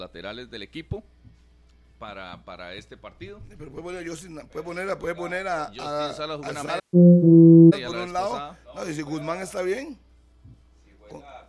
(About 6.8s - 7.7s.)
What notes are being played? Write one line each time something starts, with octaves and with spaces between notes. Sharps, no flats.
F3
E3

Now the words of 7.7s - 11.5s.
un vez lado. No, y si Guzmán está bien,